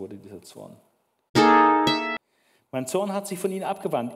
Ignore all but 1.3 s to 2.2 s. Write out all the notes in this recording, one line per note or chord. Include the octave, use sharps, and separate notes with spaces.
A#3 D#4 G#4 A4
E5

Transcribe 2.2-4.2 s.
Mein Zorn hat sich von ihnen abgewandt.